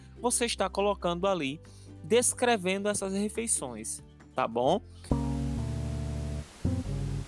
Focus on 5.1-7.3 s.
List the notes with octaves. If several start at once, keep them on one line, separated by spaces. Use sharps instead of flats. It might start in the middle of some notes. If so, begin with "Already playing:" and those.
C2 C#3 A#3 C#4
D2 A#2
F2 A2 B3 C4
G1 C#3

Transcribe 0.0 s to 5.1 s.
você está colocando ali, descrevendo essas refeições, tá bom?